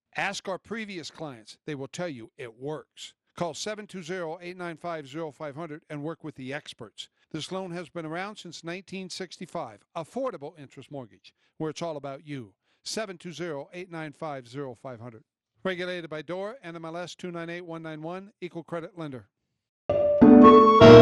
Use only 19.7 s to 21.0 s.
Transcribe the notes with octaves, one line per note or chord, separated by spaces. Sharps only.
D5
A3 B3 D4
A4 C#6
B1 A#2 A#4 E5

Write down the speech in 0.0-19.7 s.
Ask our previous clients. They will tell you it works. Call 720-895-0500 and work with the experts. This loan has been around since 1965. Affordable interest mortgage, where it's all about you. 720-895-0500. Regulated by DORA, NMLS 298191, Equal Credit Lender.